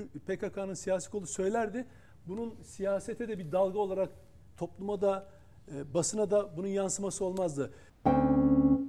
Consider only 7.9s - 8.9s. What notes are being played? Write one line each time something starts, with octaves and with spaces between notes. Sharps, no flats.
D2 C4 C#4 G5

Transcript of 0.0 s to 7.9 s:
PKK'nın siyasi kolu söylerdi. Bunun siyasete de bir dalga olarak topluma da e, basına da bunun yansıması olmazdı.